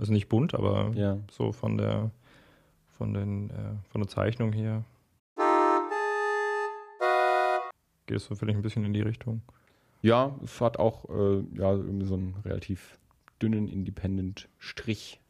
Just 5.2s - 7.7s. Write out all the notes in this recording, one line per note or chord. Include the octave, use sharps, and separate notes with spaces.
D#4 F4 G4 A4
G#4 A5
F#4 B4 D#5 F5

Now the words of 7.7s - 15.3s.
geht es so vielleicht ein bisschen in die Richtung. Ja, es hat auch äh, ja, so ein relativ dünnen Independent-Strich.